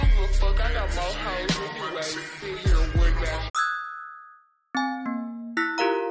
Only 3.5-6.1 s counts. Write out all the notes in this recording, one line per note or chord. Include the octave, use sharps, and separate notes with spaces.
D#6 E6 F#6 G#6
C4 G#5
A#3
E4 E6 F#6 A#6 B6
F4 G4 A#4 F5 A#5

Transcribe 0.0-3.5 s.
don't give a fuck, I got more hoes anyway. Sit here and worry about